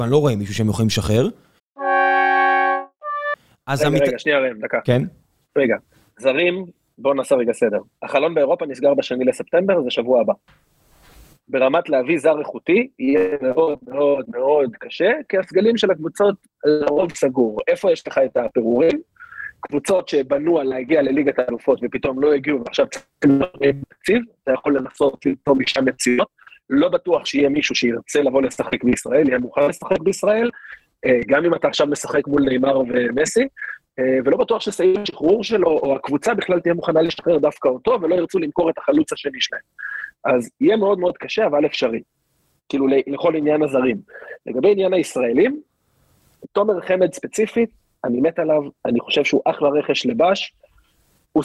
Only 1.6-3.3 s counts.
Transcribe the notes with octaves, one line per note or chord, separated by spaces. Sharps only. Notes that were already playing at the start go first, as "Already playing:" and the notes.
C#4 F#4 C#5 G5
D5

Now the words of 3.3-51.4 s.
אז רגע, המת- רגע, שנייה ראם, דקה. כן? רגע, זרים, בואו נעשה רגע סדר. החלון באירופה נסגר בשני לספטמבר, זה שבוע הבא. ברמת להביא זר איכותי, יהיה מאוד מאוד מאוד קשה, כי הסגלים של הקבוצות לרוב סגור. איפה יש לך את הפירורים? קבוצות שבנו על להגיע לליגת האלופות ופתאום לא הגיעו ועכשיו צריכים תקציב, אתה יכול לנסות למצוא משם יציאות. לא בטוח שיהיה מישהו שירצה לבוא לשחק בישראל, יהיה מוכן לשחק בישראל, אה, גם אם אתה עכשיו משחק מול נאמר ומסי, אה, ולא בטוח שסעיף השחרור שלו, או הקבוצה בכלל תהיה מוכנה לשחרר דווקא אותו, ולא ירצו למכור את החלוץ השני שלהם. אז יהיה מאוד מאוד קשה, אבל אפשרי. כאילו, לכל עניין הזרים. לגבי עניין הישראלים, תומר חמד ספציפית, אני מת עליו, אני חושב שהוא אחלה רכש לבש, הוא